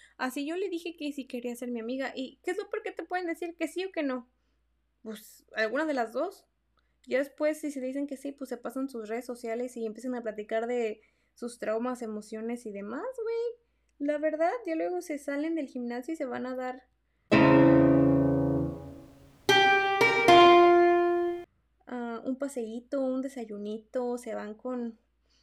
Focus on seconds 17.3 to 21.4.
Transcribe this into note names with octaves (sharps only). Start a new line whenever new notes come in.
E2 C#3 C4 E4 E5
G4
A#4
F4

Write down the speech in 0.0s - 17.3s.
Así yo le dije que sí quería ser mi amiga. ¿Y qué es lo por qué te pueden decir que sí o que no? Pues alguna de las dos. Ya después, si se dicen que sí, pues se pasan sus redes sociales y empiezan a platicar de sus traumas, emociones y demás, güey. La verdad, ya luego se salen del gimnasio y se van a dar